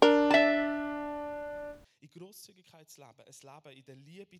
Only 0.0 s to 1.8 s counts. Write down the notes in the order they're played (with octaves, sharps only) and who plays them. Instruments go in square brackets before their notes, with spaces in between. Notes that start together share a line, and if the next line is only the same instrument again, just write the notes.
[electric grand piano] D4 [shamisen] A#4
[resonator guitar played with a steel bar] E5 A5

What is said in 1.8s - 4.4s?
in Grosszügigkeit zu leben. Ein Leben in der Liebe